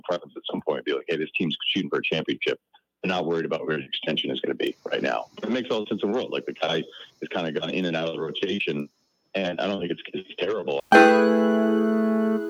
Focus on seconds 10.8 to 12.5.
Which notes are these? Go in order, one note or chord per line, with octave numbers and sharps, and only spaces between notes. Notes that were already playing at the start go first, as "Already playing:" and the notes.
A3 E4 G#4 B4 G5 F#6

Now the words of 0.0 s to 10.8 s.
preference at some point. Be like, hey, this team's shooting for a championship. They're not worried about where the extension is going to be right now. It makes all the sense in the world. Like the guy has kind of gone in and out of the rotation, and I don't think it's, it's terrible.